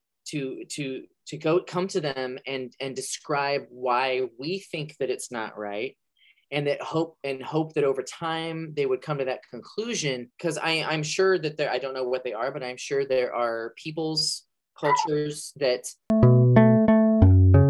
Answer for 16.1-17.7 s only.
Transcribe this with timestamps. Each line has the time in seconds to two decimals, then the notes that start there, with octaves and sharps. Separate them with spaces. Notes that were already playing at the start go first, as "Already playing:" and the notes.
Already playing: A3
16.23 B2
16.56 A3
16.88 A3
17.22 F#2
17.54 C#3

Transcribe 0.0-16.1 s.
to to to go come to them and and describe why we think that it's not right and that hope and hope that over time they would come to that conclusion because i i'm sure that there i don't know what they are but i'm sure there are peoples cultures that